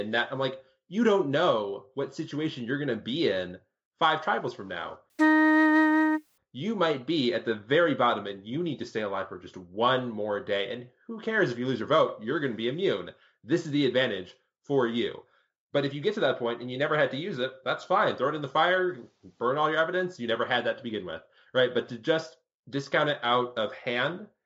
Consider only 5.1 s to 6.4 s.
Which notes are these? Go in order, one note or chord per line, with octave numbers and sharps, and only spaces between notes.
D#4